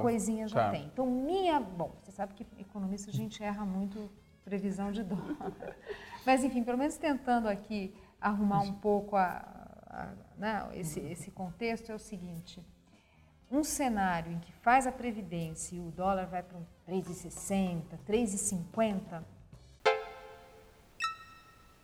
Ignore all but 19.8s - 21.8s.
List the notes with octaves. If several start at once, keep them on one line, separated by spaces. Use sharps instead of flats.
A4 C5 F5 G5 G#5
E6 A#6 E7